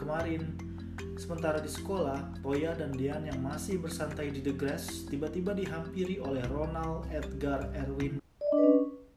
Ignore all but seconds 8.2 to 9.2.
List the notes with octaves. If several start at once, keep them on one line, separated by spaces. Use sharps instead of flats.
D5
D#5
D4
B4
C#4